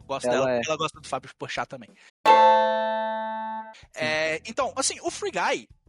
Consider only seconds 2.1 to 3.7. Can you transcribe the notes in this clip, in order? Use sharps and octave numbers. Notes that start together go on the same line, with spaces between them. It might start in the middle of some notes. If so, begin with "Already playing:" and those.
A3 A4 C5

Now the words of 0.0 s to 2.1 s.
Gosto Ela dela. é. Ela gosta do Fábio Porchat também.